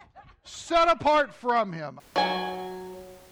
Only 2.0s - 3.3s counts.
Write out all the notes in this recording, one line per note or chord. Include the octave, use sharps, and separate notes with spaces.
F#3 G#5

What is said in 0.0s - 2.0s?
Set apart from him.